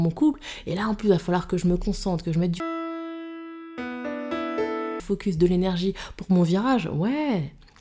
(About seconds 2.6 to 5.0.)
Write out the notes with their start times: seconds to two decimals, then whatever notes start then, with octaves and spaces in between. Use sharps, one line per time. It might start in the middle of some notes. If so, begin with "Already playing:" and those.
Already playing: E4
3.78 B3
4.05 D4
4.31 E4
4.58 A4